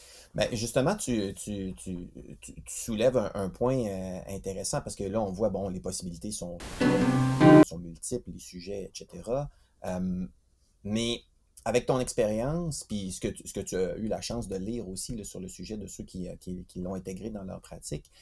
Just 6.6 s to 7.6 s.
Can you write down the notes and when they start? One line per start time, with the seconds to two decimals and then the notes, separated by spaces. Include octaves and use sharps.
6.81 F#3 B3 D4
7.01 C3
7.41 D3 F3 D#4 G4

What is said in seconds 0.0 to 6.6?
Ben justement, tu, tu, tu, tu, soulèves un, point euh, intéressant parce que là, on voit, bon, les possibilités sont,